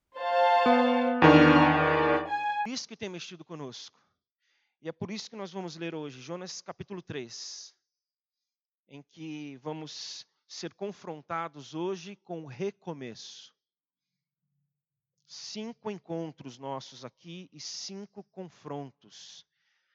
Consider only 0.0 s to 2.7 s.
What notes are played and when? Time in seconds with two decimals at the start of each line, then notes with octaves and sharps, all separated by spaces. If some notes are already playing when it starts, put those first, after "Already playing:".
0.19 C5 F5 A5
0.66 B3
1.22 E2 D#3 B3 D4 F6
1.80 D5
2.28 G#5